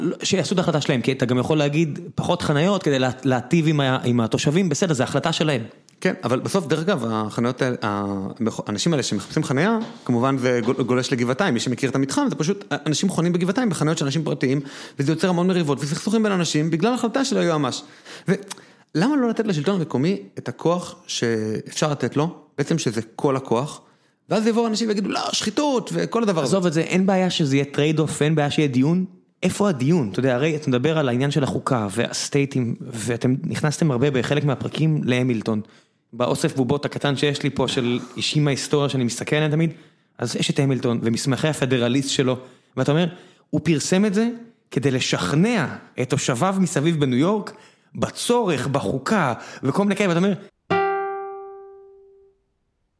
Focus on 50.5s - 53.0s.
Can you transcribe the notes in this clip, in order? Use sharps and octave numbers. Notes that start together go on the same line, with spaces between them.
G4 F5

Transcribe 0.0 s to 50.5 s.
לא, שיעשו את ההחלטה שלהם, כי אתה גם יכול להגיד פחות חניות כדי להטיב עם התושבים, בסדר, זו החלטה שלהם. כן, אבל בסוף, דרך אגב, החניות האלה, האנשים האלה שמחפשים חניה, כמובן זה גולש לגבעתיים, מי שמכיר את המתחם, זה פשוט, אנשים חונים בגבעתיים בחניות של אנשים פרטיים, וזה יוצר המון מריבות וסכסוכים בין אנשים, בגלל החלטה של היועמ"ש. ולמה לא לתת לשלטון המקומי את הכוח שאפשר לתת לו, בעצם שזה כל הכוח, ואז יבואו אנשים ויגידו, לא, שחיתות, וכל הדבר הזה. עזוב את זה, אין בעיה שזה יהיה trade off, אין בעיה שיהיה דיון. איפה הדיון? אתה יודע, הרי אתה מדבר על העניין של החוקה והסטייטים, ואתם נכנסתם הרבה בחלק מהפרקים להמילטון. באוסף בובות הקטן שיש לי פה של אישים מההיסטוריה שאני מסתכל עליהם תמיד, אז יש את המילטון ומסמכי הפדרליסט שלו, ואתה אומר, הוא פרסם את זה כדי לשכנע את תושביו מסביב בניו יורק בצורך, בחוקה וכל מיני כאלה, ואתה אומר,